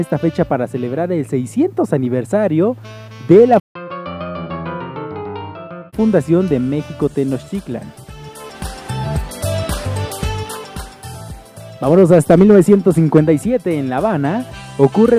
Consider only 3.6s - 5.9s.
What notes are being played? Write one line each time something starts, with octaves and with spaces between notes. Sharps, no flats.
F3 C5
F3 C#5
F2 D5
F3 D#5
E2 D5
E2 C#5
F3 B4
C3 A#4
D#3 A4
G2
G#4
G2
D#3 A#4
F3 E5
F3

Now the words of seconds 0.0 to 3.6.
esta fecha para celebrar el 600 aniversario de la